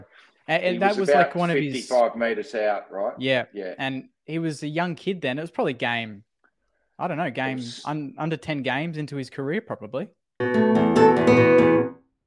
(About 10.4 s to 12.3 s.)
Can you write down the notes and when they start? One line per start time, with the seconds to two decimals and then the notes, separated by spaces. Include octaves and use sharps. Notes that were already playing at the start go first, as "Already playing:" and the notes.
Already playing: B2
10.54 A3
10.75 E2
10.96 B2 A4
11.16 E2
11.27 B3
11.37 B2
11.58 E2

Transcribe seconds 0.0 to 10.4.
siren. And, and that was, was like one of his fifty-five meters out, right? Yeah, yeah. And he was a young kid then. It was probably game. I don't know, games un, under ten games into his career, probably.